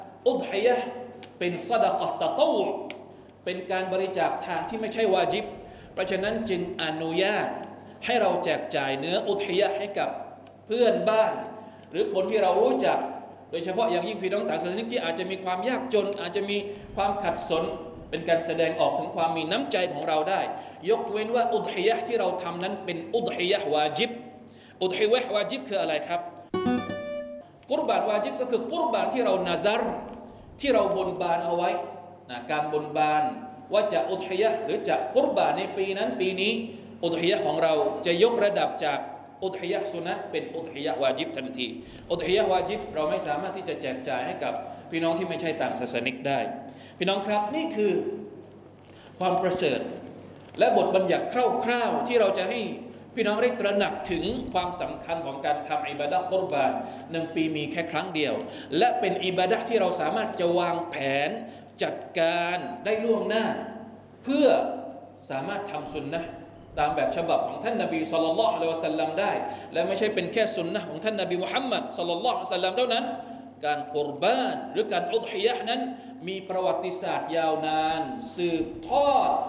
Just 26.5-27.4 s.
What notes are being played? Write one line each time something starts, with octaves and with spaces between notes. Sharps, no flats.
F#4
B3
D5
D5